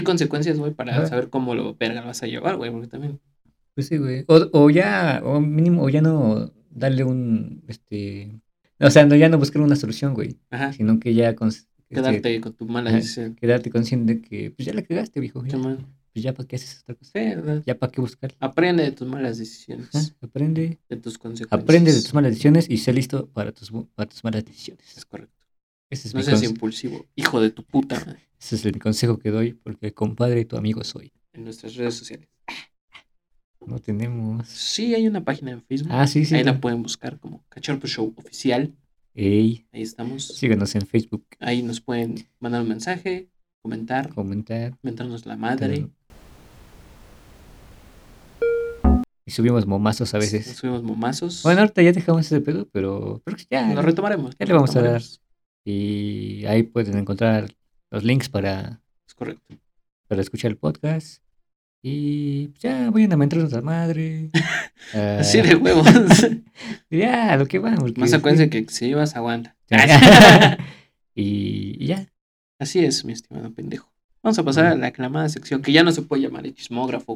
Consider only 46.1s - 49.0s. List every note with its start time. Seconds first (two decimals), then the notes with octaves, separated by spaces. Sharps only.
48.42 A#4
48.84 C#2 B3